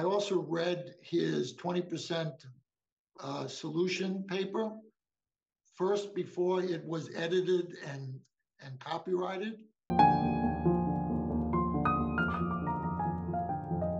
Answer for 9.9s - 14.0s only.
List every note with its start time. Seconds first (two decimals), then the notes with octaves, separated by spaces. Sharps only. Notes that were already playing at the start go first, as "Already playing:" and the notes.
Already playing: D#2 F3 G5
9.99 D3 G#5
10.22 D#2
10.43 D#2
10.65 F3
10.87 D3
11.09 D#2
11.30 D#2
11.53 F3 C6
11.74 D3
11.85 D#6
11.96 D#2
12.18 F2 F6
12.28 D6
12.34 D#6
12.40 F3
12.51 D6
12.62 D3 A#5
12.83 F2 A#5
12.99 G#5
13.05 F2
13.28 F3
13.33 F5
13.49 D3 G5
13.70 F2
13.81 D#5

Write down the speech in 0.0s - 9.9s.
also read his 20% uh, solution paper first before it was edited and, and copyrighted,